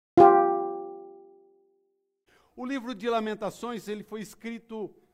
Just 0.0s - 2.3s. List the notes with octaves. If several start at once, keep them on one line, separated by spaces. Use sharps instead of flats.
F4 G4